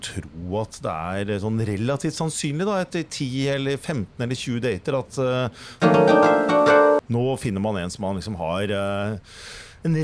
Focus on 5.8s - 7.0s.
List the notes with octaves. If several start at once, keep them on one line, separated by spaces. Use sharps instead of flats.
D#3 F#3 A3 A#3 C#4
C#4
D4 D#4 G5
F4 C5 E5
D4 F#4 F#5
A4 A#4 C5 D5 E5 F#5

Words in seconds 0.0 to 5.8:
tro at det er sånn relativt sannsynlig da, etter 10 eller 15 eller 20 dater at uh,